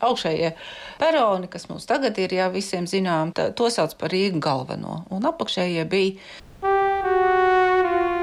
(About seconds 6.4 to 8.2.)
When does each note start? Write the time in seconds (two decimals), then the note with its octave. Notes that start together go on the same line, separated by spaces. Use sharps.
6.63 G4
7.03 F#4
7.83 F4